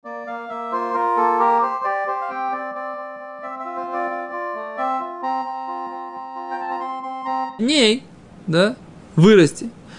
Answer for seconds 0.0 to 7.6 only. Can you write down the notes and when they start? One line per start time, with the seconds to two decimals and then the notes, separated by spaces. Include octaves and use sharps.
0.04 A#3 D5
0.27 A#3 F5
0.49 A#3 E5
0.72 F4 C5
0.94 F4 A#4
1.17 A#3 A4
1.40 G4 A#4
1.62 G4 C5
1.84 G4 D5
2.07 G4 C5
2.21 F5
2.30 C4 G5
2.52 C4 D5
2.75 C4 D5
2.97 C4
3.20 C4
3.42 C4 E5
3.59 E5
3.65 F4
3.76 C5
3.87 C4
3.93 D5
4.11 F4
4.32 F4
4.54 A3
4.77 C4 E5
4.99 F4
5.22 C4 A#5
5.45 C4
5.68 F4
5.90 C4
6.12 C4
6.35 F4
6.51 G5
6.58 C4 A5
6.70 A#5
6.80 C4 C6
7.03 C4 C6
7.25 C4 A#5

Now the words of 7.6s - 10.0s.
дней, да, вырасти.